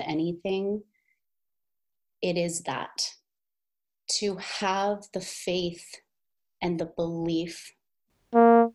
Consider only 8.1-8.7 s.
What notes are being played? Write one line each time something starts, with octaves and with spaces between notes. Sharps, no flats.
A#3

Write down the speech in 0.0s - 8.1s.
anything, it is that to have the faith and the belief